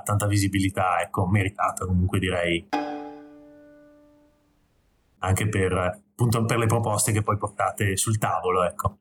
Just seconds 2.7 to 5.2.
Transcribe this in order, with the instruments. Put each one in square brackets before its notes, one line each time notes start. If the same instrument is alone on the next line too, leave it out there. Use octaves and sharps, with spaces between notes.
[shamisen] D3 G5 G#5 [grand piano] D4